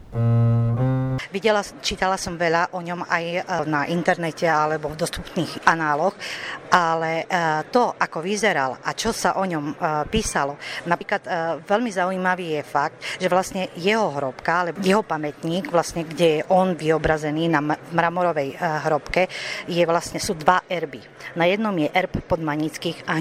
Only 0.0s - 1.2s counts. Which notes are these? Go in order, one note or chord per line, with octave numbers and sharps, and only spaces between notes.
A#2
C3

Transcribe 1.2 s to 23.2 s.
videla čítala som veľa o ňom aj e, na internete alebo v dostupných analýzach kanáloch, ale e, to, ako vyzeral a čo sa o ňom e, písalo, napríklad e, veľmi zaujímavý je fakt, že vlastne jeho hrobka, alebo jeho pamätník, vlastne, kde je on vyobrazený na mramorovej hrobke, je vlastne, sú dva erby. Na jednom je erb podmanických a